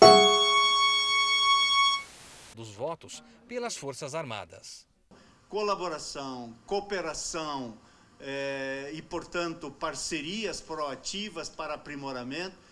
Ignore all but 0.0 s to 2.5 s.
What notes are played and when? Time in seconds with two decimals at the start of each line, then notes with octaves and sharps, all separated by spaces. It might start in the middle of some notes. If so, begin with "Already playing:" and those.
0.02 G#4 E5 F#5 C#6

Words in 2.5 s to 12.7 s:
dos votos pelas Forças Armadas colaboração, cooperação é, e, portanto, parcerias proativas para aprimoramento,